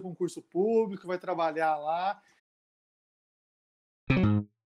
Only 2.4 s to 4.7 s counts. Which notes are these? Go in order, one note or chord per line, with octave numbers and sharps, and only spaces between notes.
C3
F#3
G#2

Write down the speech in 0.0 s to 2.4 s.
concurso público, vai trabalhar lá,